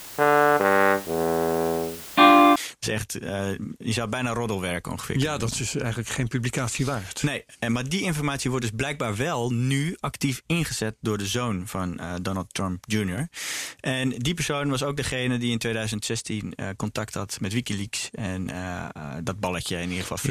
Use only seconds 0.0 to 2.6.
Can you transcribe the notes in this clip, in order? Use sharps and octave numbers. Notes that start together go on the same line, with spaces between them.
D3
G2
E2
D4 F4 G4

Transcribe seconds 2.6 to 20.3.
Dus echt, je zou bijna roddelwerk Ja, dat is dus eigenlijk geen publicatie waard. Nee, en, maar die informatie wordt dus blijkbaar wel nu actief ingezet door de zoon van uh, Donald Trump Jr. En die persoon was ook degene die in 2016 uh, contact had met Wikileaks en dat balletje in ieder geval.